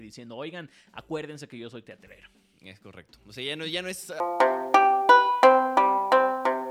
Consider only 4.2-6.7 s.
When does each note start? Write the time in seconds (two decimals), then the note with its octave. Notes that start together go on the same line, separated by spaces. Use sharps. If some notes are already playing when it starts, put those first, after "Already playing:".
Already playing: F3
4.40 C3
4.74 G4
5.09 B4
5.43 C4
5.77 G3
6.12 C4
6.45 C3